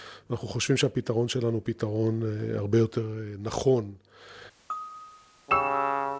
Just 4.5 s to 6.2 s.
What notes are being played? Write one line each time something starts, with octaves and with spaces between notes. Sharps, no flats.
D#6
C#3 G4 C#5 G5 E6 E7